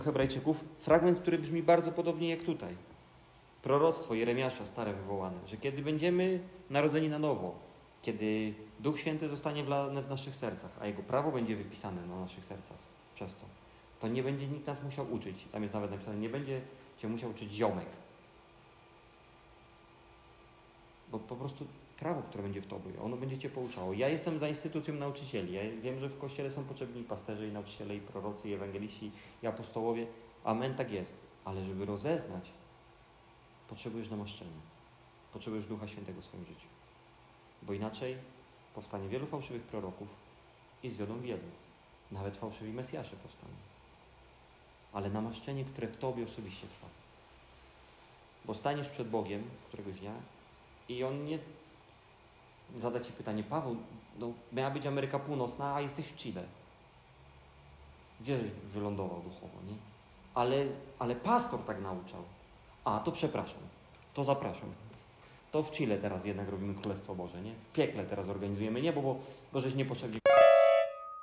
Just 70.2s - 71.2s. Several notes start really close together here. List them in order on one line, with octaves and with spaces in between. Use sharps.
C#5 F5 D#6 E5 D5